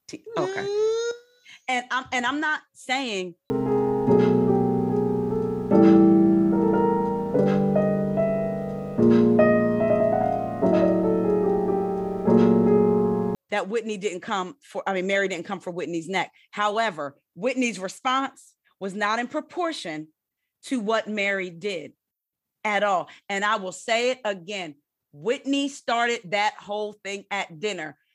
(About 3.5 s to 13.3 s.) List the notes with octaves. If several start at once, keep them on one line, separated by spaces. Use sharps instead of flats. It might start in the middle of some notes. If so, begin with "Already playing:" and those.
Already playing: C3 G#3 A4 A#4
G#4
B2 F#3 A3 G#4
G4
G#4
A4
A2 E3 G3 A4
A#4
A4
A#4
D3 G3 B4
D#5
E5
A#2 F3 G#3
D#5
E5
D#5
E5
F#5
F5
A2 F#3 A3 E5
D#5
D5
A4
G#4
G4
G4
A#2 F#3 A3 G#4
G#4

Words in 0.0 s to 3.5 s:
Okay. Mm. And I'm and I'm not saying